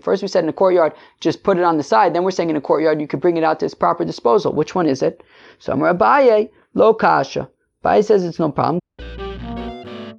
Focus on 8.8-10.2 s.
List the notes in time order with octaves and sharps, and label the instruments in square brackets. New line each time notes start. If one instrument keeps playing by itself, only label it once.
[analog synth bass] A#1 [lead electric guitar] B4 D5
[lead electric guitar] G3 D5 [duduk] G4
[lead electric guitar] F#2 B2 [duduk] A#3
[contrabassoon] B2 [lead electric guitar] G4 C#5
[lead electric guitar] F5
[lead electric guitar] G#2 D5 [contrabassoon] B2 [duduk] A3